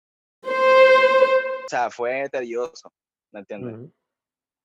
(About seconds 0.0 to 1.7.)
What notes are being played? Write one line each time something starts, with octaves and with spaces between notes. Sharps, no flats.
C5